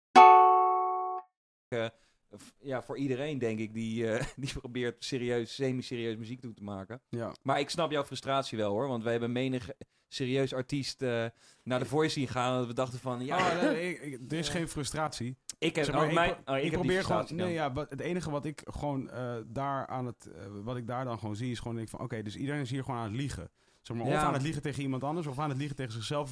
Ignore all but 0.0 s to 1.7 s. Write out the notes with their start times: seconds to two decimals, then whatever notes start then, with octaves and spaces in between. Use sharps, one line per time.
0.16 F#4 A4 D#6